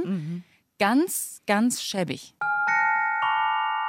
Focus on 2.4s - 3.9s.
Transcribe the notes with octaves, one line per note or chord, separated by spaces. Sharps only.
G#5 F6
A5 F#6 A#6 C#7
A5 B5 C#6 D6 F7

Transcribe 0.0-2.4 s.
Mhm. Ganz, ganz schäbig.